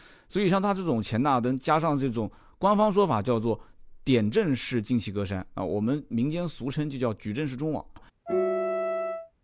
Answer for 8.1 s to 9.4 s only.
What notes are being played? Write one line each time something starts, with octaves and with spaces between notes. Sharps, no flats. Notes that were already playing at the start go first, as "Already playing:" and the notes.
G3 F4 F#4 E5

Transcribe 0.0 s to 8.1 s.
所以像它这种前大灯加上这种官方说法叫做点阵式进气格栅啊，我们民间俗称就叫矩阵式中网。